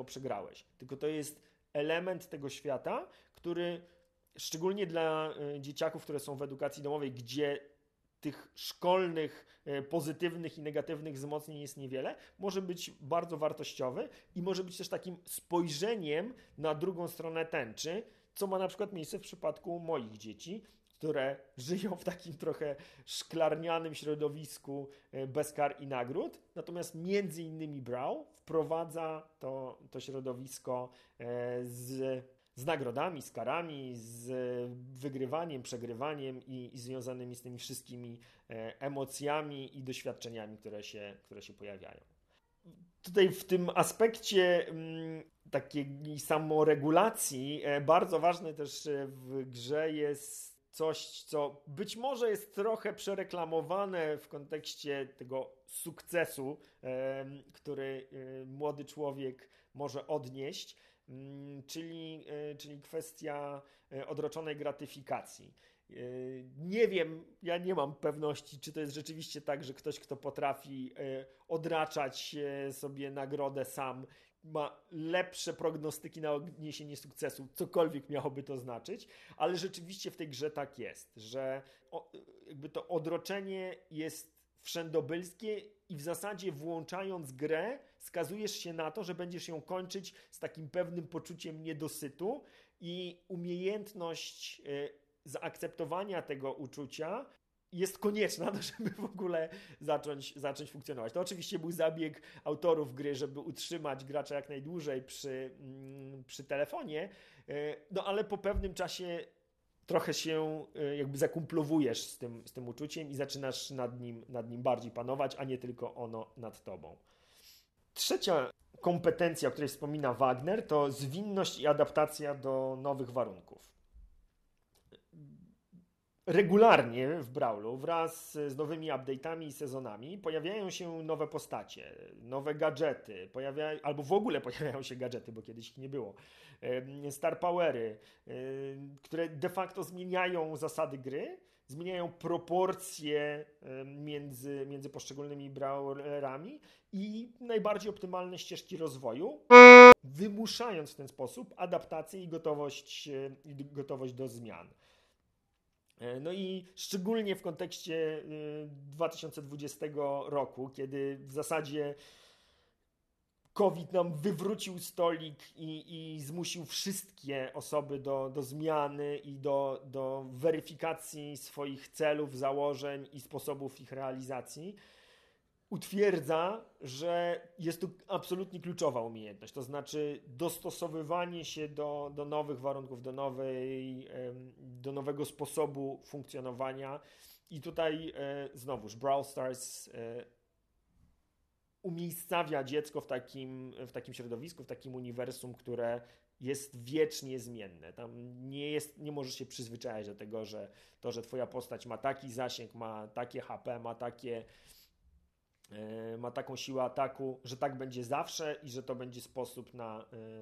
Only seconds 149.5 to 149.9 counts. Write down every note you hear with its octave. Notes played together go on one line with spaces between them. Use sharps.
B3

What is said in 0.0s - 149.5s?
przegrałeś, tylko to jest element tego świata, który szczególnie dla e, dzieciaków, które są w edukacji domowej, gdzie tych szkolnych, e, pozytywnych i negatywnych wzmocnień jest niewiele, może być bardzo wartościowy i może być też takim spojrzeniem na drugą stronę tęczy, co ma na przykład miejsce w przypadku moich dzieci, które żyją w takim trochę szklarnianym środowisku e, bez kar i nagród. Natomiast między innymi Brow wprowadza to, to środowisko e, z z nagrodami, z karami, z wygrywaniem, przegrywaniem i, i związanymi z tymi wszystkimi e, emocjami i doświadczeniami, które się, które się pojawiają. Tutaj w tym aspekcie mm, takiej samoregulacji e, bardzo ważne też w grze jest coś, co być może jest trochę przereklamowane w kontekście tego sukcesu, który e, młody człowiek może odnieść, czyli, e, czyli kwestia e, odroczonej gratyfikacji. Nie wiem, ja nie mam pewności, czy to jest rzeczywiście tak, że ktoś, kto potrafi odraczać sobie nagrodę sam, ma lepsze prognostyki na odniesienie sukcesu, cokolwiek miałoby to znaczyć, ale rzeczywiście w tej grze tak jest, że jakby to odroczenie jest wszędobylskie i w zasadzie włączając grę, skazujesz się na to, że będziesz ją kończyć z takim pewnym poczuciem niedosytu i umiejętność e, zaakceptowania tego uczucia jest konieczna, żeby w ogóle zacząć, zacząć funkcjonować. To oczywiście był zabieg autorów gry, żeby utrzymać gracza jak najdłużej przy, mm, przy telefonie, e, no ale po pewnym czasie trochę się e, jakby zakumplowujesz z tym, z tym uczuciem i zaczynasz nad nim, nad nim bardziej panować, a nie tylko ono nad tobą. Trzecia kompetencja, o której wspomina Wagner, to zwinność i adaptacja do nowych warunków regularnie w Brawlu wraz z nowymi update'ami i sezonami pojawiają się nowe postacie, nowe gadżety, pojawia, albo w ogóle pojawiają się gadżety, bo kiedyś ich nie było, star powery, które de facto zmieniają zasady gry, zmieniają proporcje między, między poszczególnymi brawlerami i najbardziej optymalne ścieżki rozwoju,